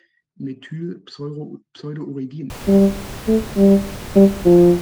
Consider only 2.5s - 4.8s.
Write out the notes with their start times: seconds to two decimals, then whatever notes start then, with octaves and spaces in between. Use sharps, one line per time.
2.68 G3
3.28 A3
3.57 G3
4.16 G3
4.45 F3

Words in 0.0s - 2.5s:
Methylpseudouridin.